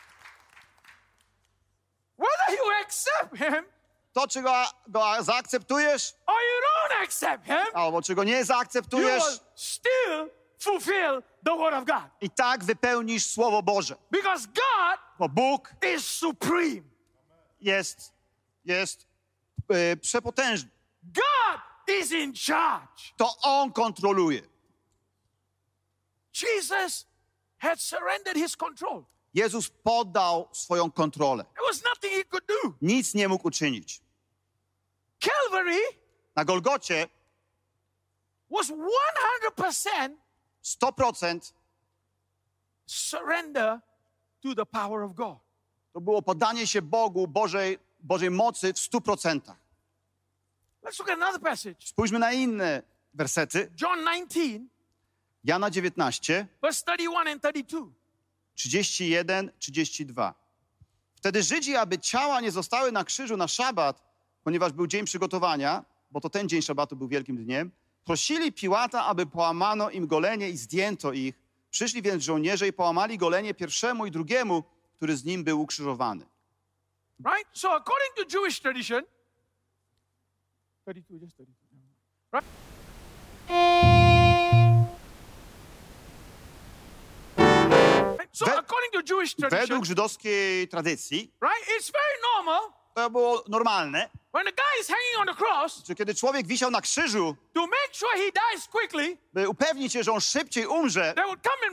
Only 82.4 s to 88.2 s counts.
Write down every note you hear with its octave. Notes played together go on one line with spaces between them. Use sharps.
F4
E2 G2 A#2
A#2
E2 A2 D3 G3 F#4 A4
A#2 C#3 G3 A3 A#4 C5